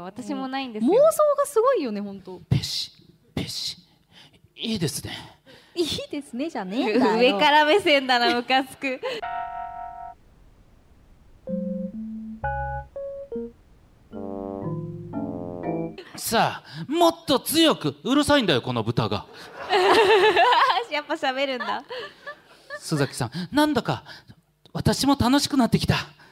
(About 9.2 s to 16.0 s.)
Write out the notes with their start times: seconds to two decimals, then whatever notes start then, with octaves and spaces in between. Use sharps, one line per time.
9.22 F5 F#5 A#5 E6
11.47 F#3 G#3 C5
11.94 A3
12.43 C2 C3 C#5 G#5 F#6
12.96 C#5
13.32 A#3 A#4
14.13 G2 A3 A4
14.62 A2 D#3 F3 D#4 F4
15.13 F2 A3 C#4 D4
15.63 E3 A3 D#4 G4 D5 F5 D7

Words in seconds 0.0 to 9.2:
私もないんです妄よ想がすごいよね本当ペシペシ。いいですねいいですねじゃね。えんだよ上から目線だなムカつく。